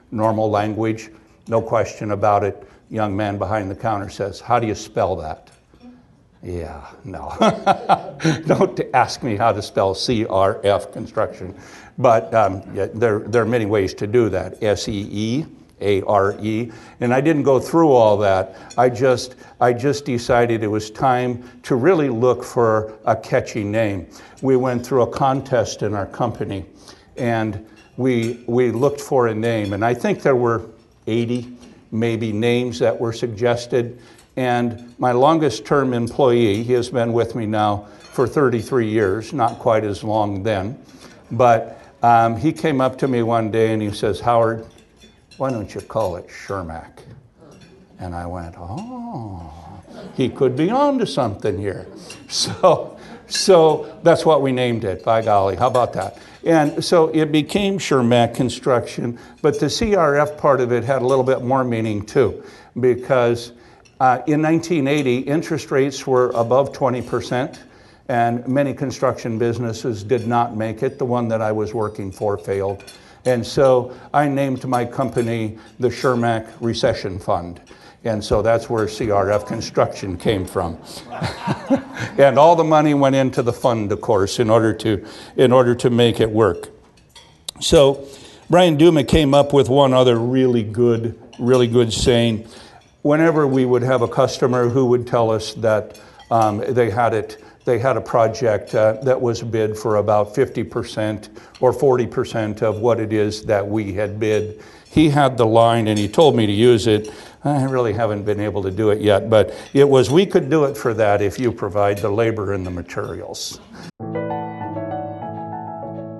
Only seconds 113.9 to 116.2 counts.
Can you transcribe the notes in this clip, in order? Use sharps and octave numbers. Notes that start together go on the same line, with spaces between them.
A2 E3
B4 D5
F#5 A5
G#2 E3 F#5 A5
C#5 E5
D5 F#5
A2 E3 E5 G#5
E5 G#5
F#5 A5
E5 G#5
A2 E3 C#5 E5
C#5 E5